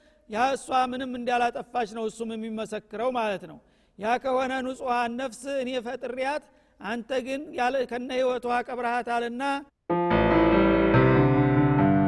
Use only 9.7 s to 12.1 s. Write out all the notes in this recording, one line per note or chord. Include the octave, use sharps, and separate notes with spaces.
F3
A1
A2
G3
G3
C3
D3
D3
D3
G2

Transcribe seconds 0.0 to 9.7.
ያ እሷ ምንም እንዳላጠፋች ነው እሱም የሚመሰክረው ማለት ነው። ያ ከሆነ ንጹሐን ነፍስ እኔ ፈጥሪያት አንተ ግን ከነ ህይወቷ ቀብረሃታልና